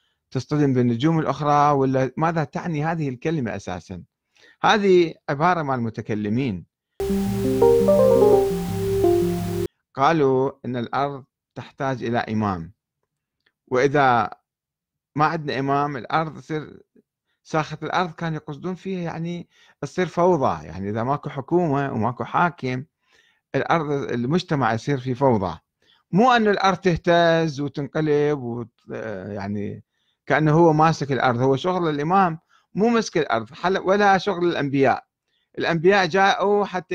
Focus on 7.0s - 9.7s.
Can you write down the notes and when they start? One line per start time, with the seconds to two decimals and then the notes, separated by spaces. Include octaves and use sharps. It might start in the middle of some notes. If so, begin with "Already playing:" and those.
Already playing: C2 G4
7.09 G3
7.26 A#2
7.44 C4
7.62 C2 G4 A#4
7.80 G3
7.88 D5
7.97 A#2 C5
8.11 C4 A#4
8.21 G#4
8.33 A#1 G4
8.50 F3
8.68 G#2
8.86 A#1
9.04 A#1 F4
9.22 F3
9.39 G#2